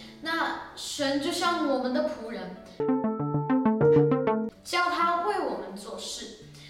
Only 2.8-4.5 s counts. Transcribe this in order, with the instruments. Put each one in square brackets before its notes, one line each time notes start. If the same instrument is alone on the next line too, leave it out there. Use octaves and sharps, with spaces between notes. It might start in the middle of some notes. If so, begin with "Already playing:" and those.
Already playing: [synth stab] D3 [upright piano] A4
[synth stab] C4
A3
D3
D3
C4
A3
[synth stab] D3 [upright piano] A#4
[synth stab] D3
C4
A3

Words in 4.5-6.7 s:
教他为我们做事。